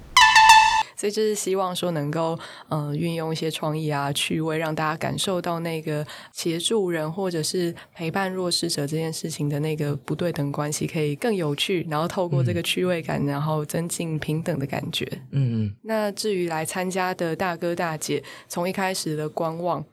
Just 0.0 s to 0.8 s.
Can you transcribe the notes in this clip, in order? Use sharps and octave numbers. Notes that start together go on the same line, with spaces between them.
B5
A5
A5
A5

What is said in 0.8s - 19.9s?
所以就是希望说能够。嗯，运用一些创意啊、趣味，让大家感受到那个协助人或者是陪伴弱势者这件事情的那个不对等关系，可以更有趣。然后透过这个趣味感，然后增进平等的感觉。嗯嗯。那至于来参加的大哥大姐，从一开始的观望。